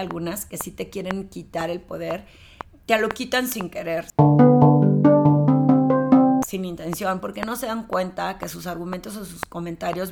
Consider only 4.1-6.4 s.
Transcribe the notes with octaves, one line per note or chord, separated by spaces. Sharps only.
D3
B3
D3
G3
D4
D3
C4
C4
C5
C4